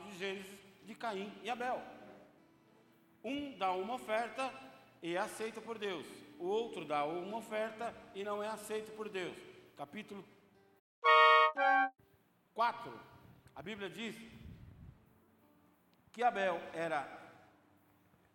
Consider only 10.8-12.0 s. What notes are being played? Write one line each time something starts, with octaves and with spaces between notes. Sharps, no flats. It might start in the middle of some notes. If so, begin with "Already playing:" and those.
A#4 D#5 A#5 C#6
C#4 G5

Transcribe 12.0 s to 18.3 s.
4, a Bíblia diz que Abel era